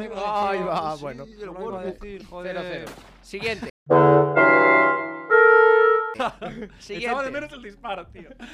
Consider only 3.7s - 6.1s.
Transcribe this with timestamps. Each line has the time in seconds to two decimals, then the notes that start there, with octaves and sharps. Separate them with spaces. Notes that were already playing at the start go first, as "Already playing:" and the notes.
3.90 E2 D3
4.36 G2 E3 F#3 E5 F5 C6
5.31 A4 A#4